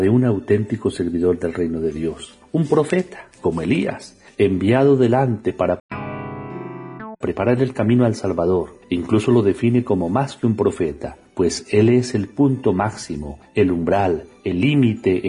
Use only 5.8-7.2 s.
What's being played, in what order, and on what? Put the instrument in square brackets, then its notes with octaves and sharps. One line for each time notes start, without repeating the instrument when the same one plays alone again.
[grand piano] G1 D#7 [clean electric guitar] C3 D4 [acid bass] G#3 [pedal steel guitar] E4 F#4 G4
[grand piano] F3 F#3
[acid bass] A3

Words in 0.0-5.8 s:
de un auténtico servidor del reino de Dios. Un profeta, como Elías, enviado delante para